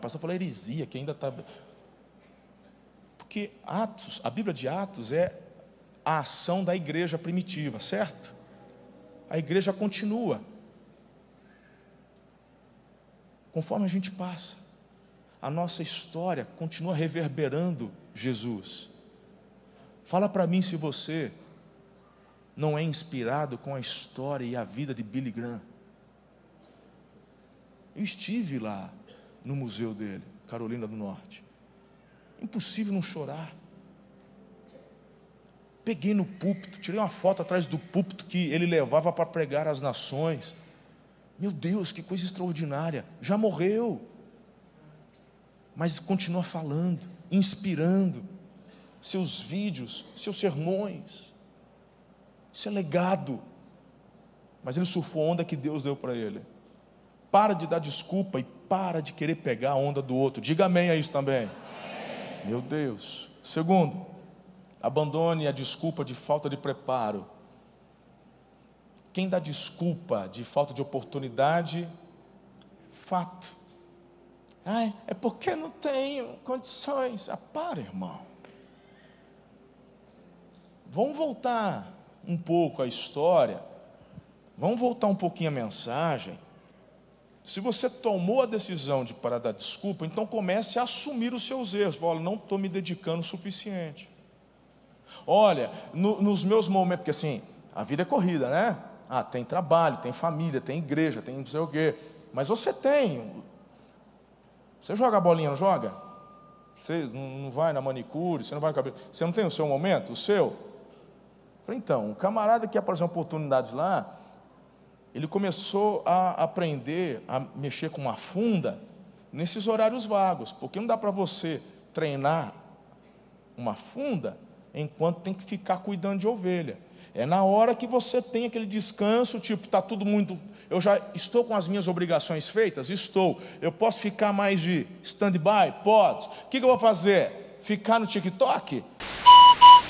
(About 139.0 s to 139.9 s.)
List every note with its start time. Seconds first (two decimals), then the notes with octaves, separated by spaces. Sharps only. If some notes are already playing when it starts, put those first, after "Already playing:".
139.26 B5
139.61 B5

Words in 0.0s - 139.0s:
pastor falou heresia, que ainda está. Porque Atos, a Bíblia de Atos é a ação da igreja primitiva, certo? A igreja continua. Conforme a gente passa, a nossa história continua reverberando Jesus. Fala para mim se você não é inspirado com a história e a vida de Billy Graham. Eu estive lá no museu dele, Carolina do Norte. Impossível não chorar. Peguei no púlpito, tirei uma foto atrás do púlpito que ele levava para pregar às nações. Meu Deus, que coisa extraordinária. Já morreu. Mas continua falando, inspirando seus vídeos, seus sermões. Isso é legado. Mas ele surfou a onda que Deus deu para ele. Para de dar desculpa e para de querer pegar a onda do outro. Diga amém a isso também. Amém. Meu Deus. Segundo, abandone a desculpa de falta de preparo. Quem dá desculpa de falta de oportunidade, fato. Ai, é porque não tenho condições. Ah, para, irmão. Vamos voltar um pouco à história, vamos voltar um pouquinho à mensagem. Se você tomou a decisão de parar dar desculpa, então comece a assumir os seus erros. Olha, não estou me dedicando o suficiente. Olha, no, nos meus momentos, porque assim, a vida é corrida, né? Ah, tem trabalho, tem família, tem igreja, tem não sei o quê. Mas você tem. Você joga a bolinha, não joga? Você não vai na manicure, você não vai no cabelo. Você não tem o seu momento, o seu? Falei, então, o camarada que apareceu uma oportunidade lá, ele começou a aprender a mexer com uma funda nesses horários vagos, porque não dá para você treinar uma funda enquanto tem que ficar cuidando de ovelha. É na hora que você tem aquele descanso, tipo, está tudo muito. Eu já estou com as minhas obrigações feitas? Estou. Eu posso ficar mais de stand-by? Pode. O que eu vou fazer? Ficar no TikTok?